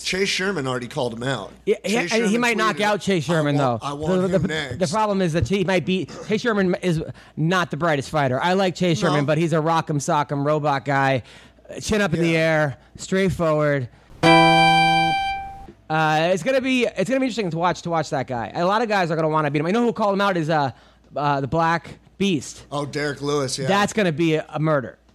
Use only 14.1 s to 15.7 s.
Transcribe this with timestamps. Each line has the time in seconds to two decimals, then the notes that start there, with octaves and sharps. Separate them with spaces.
14.23 E3 E4 G5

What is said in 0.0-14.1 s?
Chase Sherman already called him out. yeah, he, Chase and he Sherman might knock out Chase Sherman I want, though. I want the, him the- next. the problem is that he might beat Chase Sherman is not the brightest fighter. I like Chase No. Sherman, but he's a rock'em sock'em robot guy, chin up in the air, straightforward.